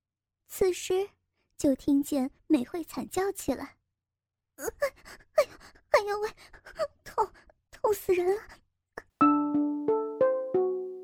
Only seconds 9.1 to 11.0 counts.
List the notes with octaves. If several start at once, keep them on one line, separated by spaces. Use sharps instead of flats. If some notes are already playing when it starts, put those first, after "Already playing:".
D4 E6
D4
A4
C5
F#4